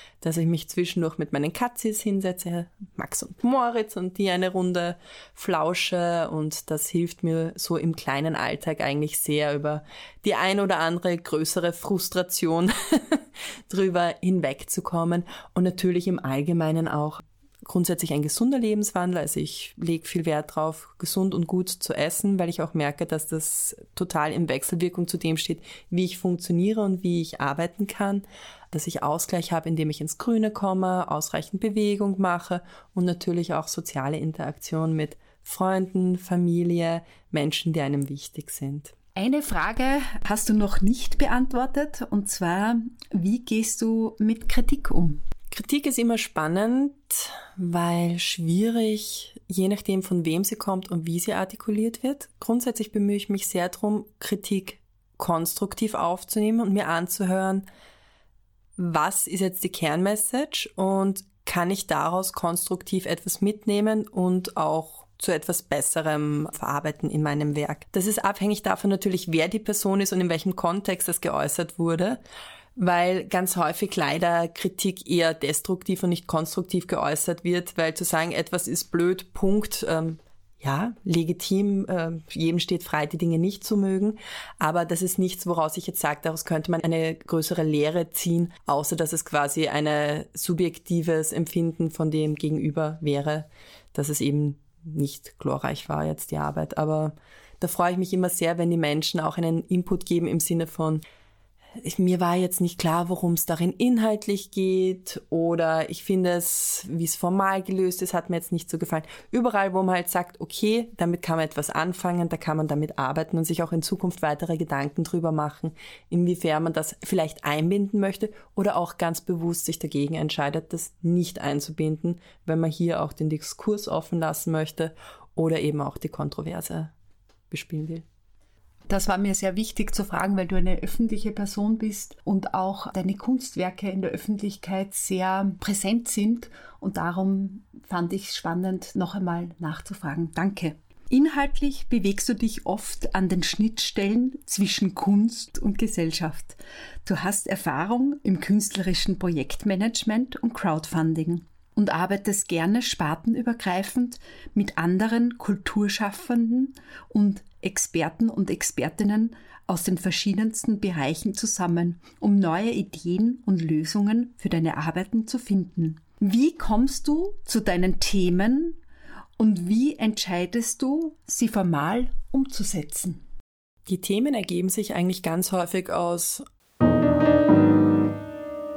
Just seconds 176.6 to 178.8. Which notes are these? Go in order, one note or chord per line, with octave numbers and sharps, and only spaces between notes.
F1 E2 B2 D#4
D4
D#4
D4
G#2 D#3 F#3 B3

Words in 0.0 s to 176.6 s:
dass ich mich zwischendurch mit meinen Katzis hinsetze, Max und Moritz, und die eine Runde flausche. Und das hilft mir so im kleinen Alltag eigentlich sehr über die ein oder andere größere Frustration drüber hinwegzukommen. Und natürlich im Allgemeinen auch grundsätzlich ein gesunder Lebenswandel. Also ich lege viel Wert darauf, gesund und gut zu essen, weil ich auch merke, dass das total in Wechselwirkung zu dem steht, wie ich funktioniere und wie ich arbeiten kann. Dass ich Ausgleich habe, indem ich ins Grüne komme, ausreichend Bewegung mache und natürlich auch soziale Interaktion mit Freunden, Familie, Menschen, die einem wichtig sind. Eine Frage hast du noch nicht beantwortet, und zwar, wie gehst du mit Kritik um? Kritik ist immer spannend, weil schwierig, je nachdem von wem sie kommt und wie sie artikuliert wird. Grundsätzlich bemühe ich mich sehr darum, Kritik konstruktiv aufzunehmen und mir anzuhören, was ist jetzt die Kernmessage und kann ich daraus konstruktiv etwas mitnehmen und auch zu etwas Besserem verarbeiten in meinem Werk. Das ist abhängig davon natürlich, wer die Person ist und in welchem Kontext das geäußert wurde weil ganz häufig leider Kritik eher destruktiv und nicht konstruktiv geäußert wird, weil zu sagen, etwas ist blöd, Punkt, ähm, ja, legitim, äh, jedem steht frei, die Dinge nicht zu mögen, aber das ist nichts, woraus ich jetzt sage, daraus könnte man eine größere Lehre ziehen, außer dass es quasi ein subjektives Empfinden von dem Gegenüber wäre, dass es eben nicht glorreich war jetzt die Arbeit. Aber da freue ich mich immer sehr, wenn die Menschen auch einen Input geben im Sinne von, mir war jetzt nicht klar, worum es darin inhaltlich geht oder ich finde es, wie es formal gelöst ist, hat mir jetzt nicht so gefallen. Überall, wo man halt sagt, okay, damit kann man etwas anfangen, da kann man damit arbeiten und sich auch in Zukunft weitere Gedanken drüber machen, inwiefern man das vielleicht einbinden möchte oder auch ganz bewusst sich dagegen entscheidet, das nicht einzubinden, wenn man hier auch den Diskurs offen lassen möchte oder eben auch die Kontroverse bespielen will. Das war mir sehr wichtig zu fragen, weil du eine öffentliche Person bist und auch deine Kunstwerke in der Öffentlichkeit sehr präsent sind. Und darum fand ich es spannend, noch einmal nachzufragen. Danke. Inhaltlich bewegst du dich oft an den Schnittstellen zwischen Kunst und Gesellschaft. Du hast Erfahrung im künstlerischen Projektmanagement und Crowdfunding und arbeitest gerne spartenübergreifend mit anderen Kulturschaffenden und Experten und Expertinnen aus den verschiedensten Bereichen zusammen, um neue Ideen und Lösungen für deine Arbeiten zu finden. Wie kommst du zu deinen Themen und wie entscheidest du, sie formal umzusetzen? Die Themen ergeben sich eigentlich ganz häufig aus